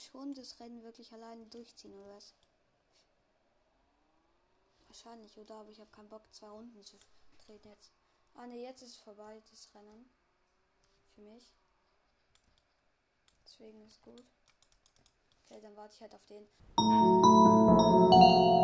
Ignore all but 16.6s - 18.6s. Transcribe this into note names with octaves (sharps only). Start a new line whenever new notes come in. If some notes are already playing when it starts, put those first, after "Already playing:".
A2 A#5
F#3
A2 B5
A2
A#1
A#5
F#3
A#1 F#5
F5
F#5
F#3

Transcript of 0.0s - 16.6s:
schon das Rennen wirklich alleine durchziehen, oder was? Wahrscheinlich, oder? Aber ich habe keinen Bock, zwei Runden zu drehen jetzt. Ah ne, jetzt ist es vorbei, das Rennen. Für mich. Deswegen ist gut. Okay, dann warte ich halt auf den.